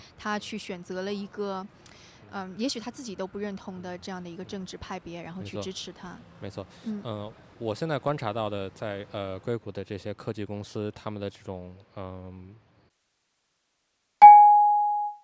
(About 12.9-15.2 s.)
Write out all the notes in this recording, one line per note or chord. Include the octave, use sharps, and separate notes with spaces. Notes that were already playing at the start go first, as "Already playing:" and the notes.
G#5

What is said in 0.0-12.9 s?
它去选择了一个。嗯，也许他自己都不认同的这样的一个政治派别，然后去支持他。没错，嗯，我现在观察到的，在呃硅谷的这些科技公司，他们的这种嗯